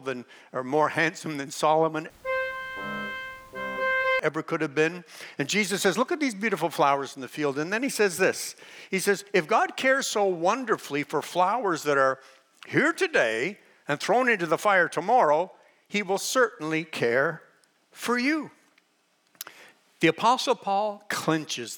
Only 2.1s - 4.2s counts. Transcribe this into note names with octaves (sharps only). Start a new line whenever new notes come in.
C5
C5
G2 D3 G#3 C4
C3 G3 C4 C5
C5
C5